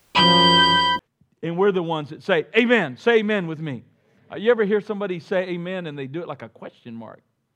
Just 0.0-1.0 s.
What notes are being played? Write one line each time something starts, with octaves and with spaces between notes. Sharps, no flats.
F#2 F3 B5 G6